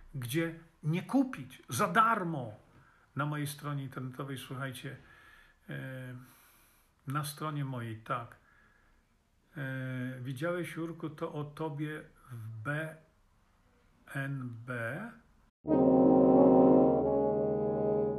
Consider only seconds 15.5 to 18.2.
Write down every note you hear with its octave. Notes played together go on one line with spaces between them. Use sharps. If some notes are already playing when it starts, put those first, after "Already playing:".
D#2 C#3 F#3 C4 D#4
D#4
C#4
D#4
D#2 C#3 G#3 C#4
C#4